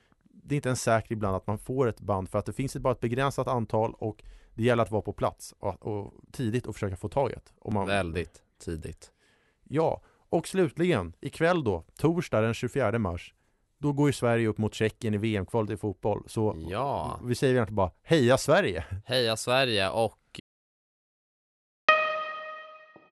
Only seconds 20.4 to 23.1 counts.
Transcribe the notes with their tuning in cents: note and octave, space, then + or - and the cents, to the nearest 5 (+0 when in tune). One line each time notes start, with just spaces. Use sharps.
D#5 +5